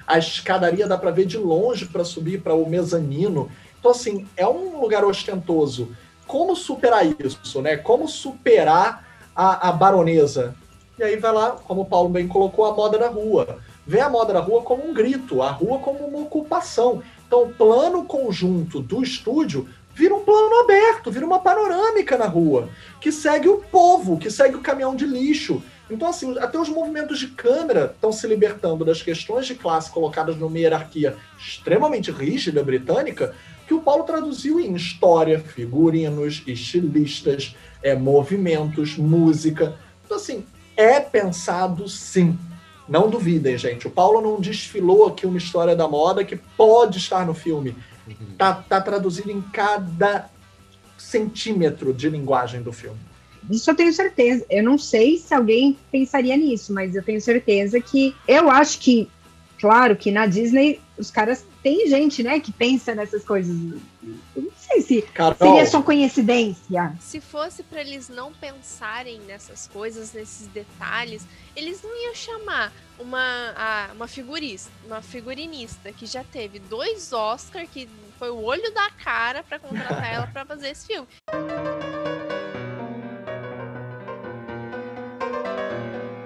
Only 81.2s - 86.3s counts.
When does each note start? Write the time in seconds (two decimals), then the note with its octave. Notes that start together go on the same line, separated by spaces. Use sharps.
81.28 D#5
81.32 D#3 C5 D5
81.49 D5 E5
81.57 D#3
81.65 C5 D5
81.81 D#3 C#5
81.93 D5
82.05 D#3 B4 C#5
82.19 D5
82.29 G3 B4 C#5
82.54 B2
82.79 A#3
83.03 G3
83.27 B2 C#5 D#5
83.43 B4 C#5
83.51 B2
83.59 A#4 C5
83.75 B2 B4
83.91 B4
84.00 G3
84.07 A#4 C5
84.24 A#2 B4
84.48 A#2 A#4
84.72 B3 B4
84.96 B3
85.20 B3 A#4 C5
85.33 C5 D5
85.45 G3 D5 E5
85.57 C#5 D#5
85.70 A#2
85.94 B3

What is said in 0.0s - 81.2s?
a escadaria dá para ver de longe para subir para o mezanino. Então, assim, é um lugar ostentoso. Como superar isso, né? Como superar a, a baronesa? E aí vai lá, como o Paulo bem colocou, a moda da rua. Vê a moda da rua como um grito, a rua como uma ocupação. Então, o plano conjunto do estúdio vira um plano aberto, vira uma panorâmica na rua, que segue o povo, que segue o caminhão de lixo. Então, assim, até os movimentos de câmera estão se libertando das questões de classe colocadas numa hierarquia extremamente rígida britânica, que o Paulo traduziu em história, figurinos, estilistas, é, movimentos, música. Então, assim, é pensado sim. Não duvidem, gente. O Paulo não desfilou aqui uma história da moda que pode estar no filme. Tá, tá traduzido em cada centímetro de linguagem do filme. Isso eu tenho certeza. Eu não sei se alguém pensaria nisso, mas eu tenho certeza que eu acho que, claro, que na Disney os caras tem gente, né, que pensa nessas coisas. Eu não sei se Carol, seria só coincidência. Se fosse pra eles não pensarem nessas coisas, nesses detalhes, eles não iam chamar uma, a- uma figurista, uma figurinista que já teve dois Oscar, que foi o olho da cara pra contratar ela pra fazer esse filme.